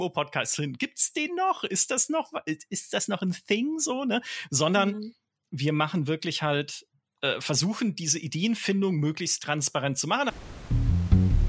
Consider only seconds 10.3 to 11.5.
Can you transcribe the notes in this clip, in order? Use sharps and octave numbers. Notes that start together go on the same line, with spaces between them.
D#1
F2
F#2
D1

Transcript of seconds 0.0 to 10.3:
Podcast hin? Gibt's den noch? Ist das noch, ist das noch ein Thing so, ne? Sondern mhm. wir machen wirklich halt äh, versuchen, diese Ideenfindung möglichst transparent zu machen.